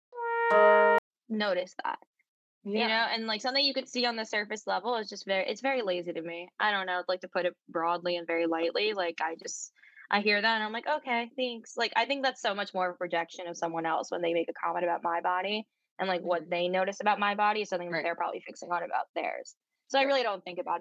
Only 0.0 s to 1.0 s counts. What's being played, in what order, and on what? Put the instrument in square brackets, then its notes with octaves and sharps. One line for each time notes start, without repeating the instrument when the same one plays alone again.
[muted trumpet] A#4
[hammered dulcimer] G#3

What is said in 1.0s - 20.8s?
Notice that yeah. you know and like something you could see on the surface level is just very it's very lazy to me i don't know I'd like to put it broadly and very lightly like i just i hear that and i'm like okay thanks like i think that's so much more of a projection of someone else when they make a comment about my body and like what mm-hmm. they notice about my body is something right. that they're probably fixing on about theirs so i really don't think about